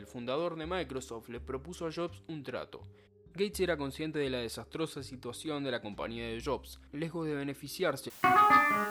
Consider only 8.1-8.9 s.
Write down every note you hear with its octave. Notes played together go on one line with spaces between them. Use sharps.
F#4
G#4
D4
G#3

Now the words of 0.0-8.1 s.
el fundador de Microsoft le propuso a Jobs un trato. Gates era consciente de la desastrosa situación de la compañía de Jobs. Lejos de beneficiarse,